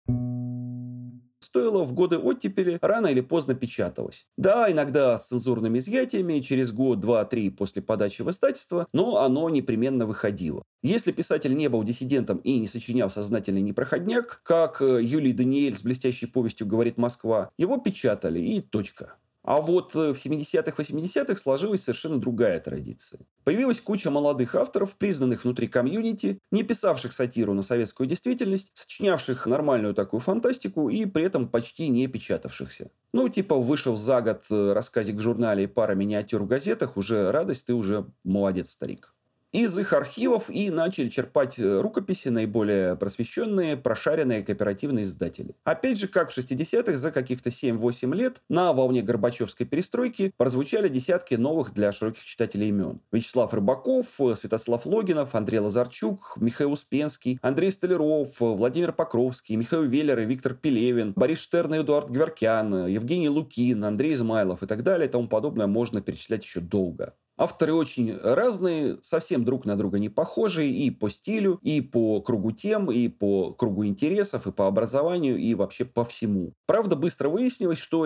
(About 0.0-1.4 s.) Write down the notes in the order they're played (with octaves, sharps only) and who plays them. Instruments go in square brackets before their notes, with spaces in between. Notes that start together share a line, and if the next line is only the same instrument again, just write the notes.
[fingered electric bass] B2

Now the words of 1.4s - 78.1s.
стоило, в годы оттепели рано или поздно печаталось. Да, иногда с цензурными изъятиями, через год, два, три после подачи в издательство, но оно непременно выходило. Если писатель не был диссидентом и не сочинял сознательный непроходняк, как э, Юлий Даниэль с блестящей повестью «Говорит Москва», его печатали и точка. А вот э, в 70-х, 80-х сложилась совершенно другая традиция. Появилась куча молодых авторов, признанных внутри комьюнити, не писавших сатиру на советскую действительность, сочинявших нормальную такую фантастику и при этом почти не печатавшихся. Ну, типа, вышел за год э, рассказик в журнале и пара миниатюр в газетах, уже радость, ты уже молодец, старик из их архивов и начали черпать э, рукописи наиболее просвещенные, прошаренные кооперативные издатели. Опять же, как в 60-х, за каких-то 7-8 лет на волне Горбачевской перестройки прозвучали десятки новых для широких читателей имен. Вячеслав Рыбаков, Святослав Логинов, Андрей Лазарчук, Михаил Успенский, Андрей Столяров, Владимир Покровский, Михаил Веллер и Виктор Пелевин, Борис Штерн и Эдуард Гверкян, Евгений Лукин, Андрей Измайлов и так далее и тому подобное можно перечислять еще долго. Авторы очень разные, совсем друг на друга не похожие и по стилю, и по кругу тем, и по кругу интересов, и по образованию, и вообще по всему. Правда, быстро выяснилось, что